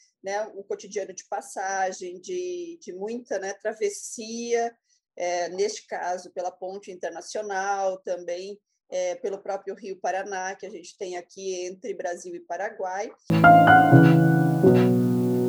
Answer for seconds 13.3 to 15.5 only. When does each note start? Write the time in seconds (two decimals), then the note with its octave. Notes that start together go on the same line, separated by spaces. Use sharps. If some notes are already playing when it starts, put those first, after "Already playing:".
Already playing: A2 E3
13.44 F5 F6
13.67 F#5 F#6
13.92 C#3 E3
14.63 B2 F#3